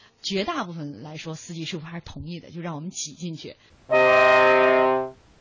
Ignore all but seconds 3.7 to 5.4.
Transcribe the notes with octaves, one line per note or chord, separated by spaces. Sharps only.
C3 D#5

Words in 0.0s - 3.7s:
绝大部分来说，司机师傅还是同意的，就让我们挤进去。